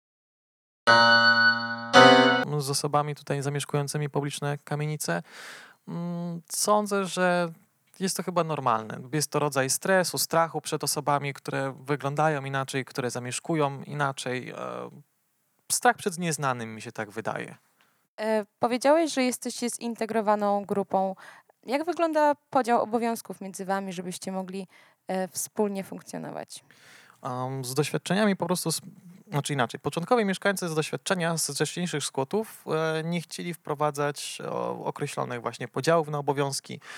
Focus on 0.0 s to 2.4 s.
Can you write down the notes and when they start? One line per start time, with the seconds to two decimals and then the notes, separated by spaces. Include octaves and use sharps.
0.87 A#2 F#6
1.94 C3 B3 C#4 F#5